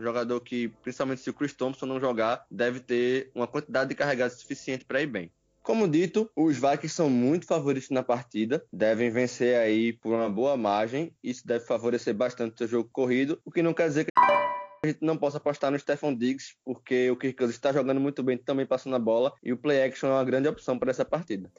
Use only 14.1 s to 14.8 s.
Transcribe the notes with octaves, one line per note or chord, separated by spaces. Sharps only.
B5
G5
D5
B5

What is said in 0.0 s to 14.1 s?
jogador que, principalmente se o Chris Thompson não jogar, deve ter uma quantidade de carregadas suficiente para ir bem. Como dito, os Vikings são muito favoritos na partida, devem vencer aí por uma boa margem, isso deve favorecer bastante o seu jogo corrido, o que não quer dizer que